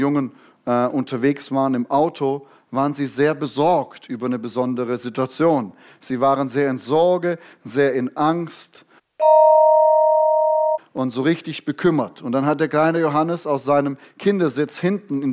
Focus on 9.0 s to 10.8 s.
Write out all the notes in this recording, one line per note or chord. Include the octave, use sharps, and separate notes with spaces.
D#5 E5 A#5